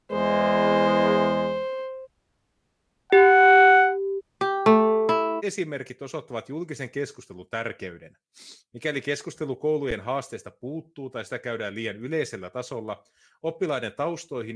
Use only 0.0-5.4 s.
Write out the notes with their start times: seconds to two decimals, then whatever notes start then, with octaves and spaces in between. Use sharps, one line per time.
0.13 E2 G#3 C5
3.12 G4 F#5
4.41 G4
4.66 A3
5.09 E4